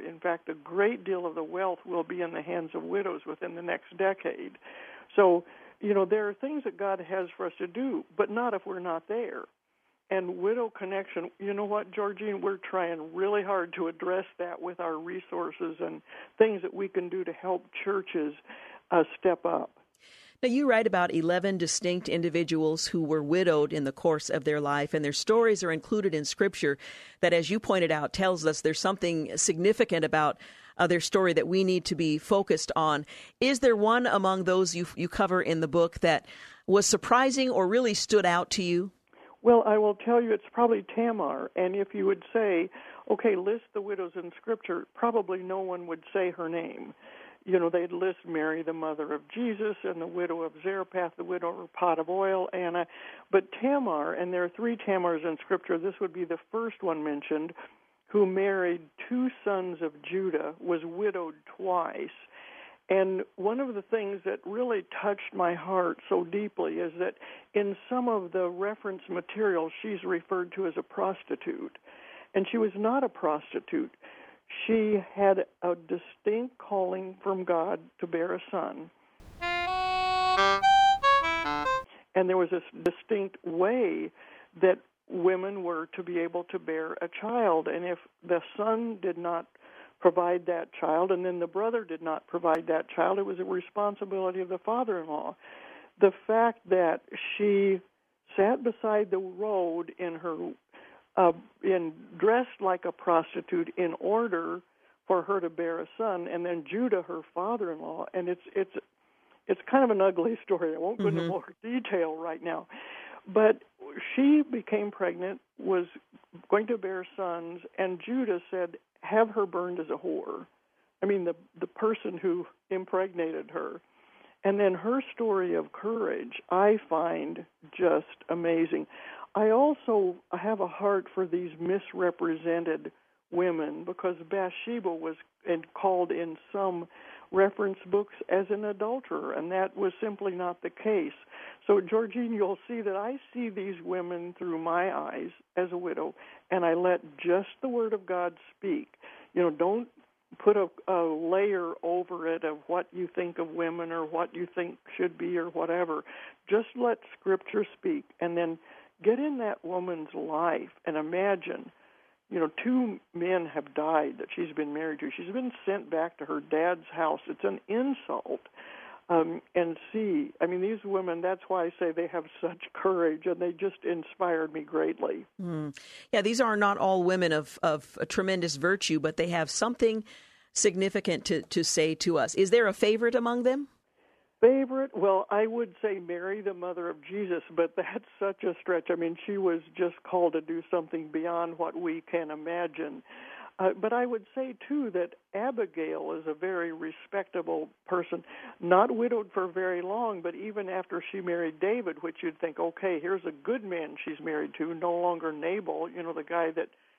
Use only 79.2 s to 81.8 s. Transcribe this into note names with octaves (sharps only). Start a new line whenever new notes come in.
F4
F#4
G3
G5
C#5
E4
D3
C5